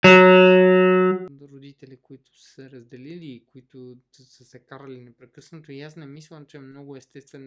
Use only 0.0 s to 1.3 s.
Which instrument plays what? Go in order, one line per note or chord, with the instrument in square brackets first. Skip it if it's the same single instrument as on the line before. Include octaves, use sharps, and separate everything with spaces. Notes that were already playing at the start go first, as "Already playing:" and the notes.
[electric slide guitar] F#3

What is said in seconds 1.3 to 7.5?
родители, които са разделили и които са се карали непрекъснато. И аз не мислям, че е много естествен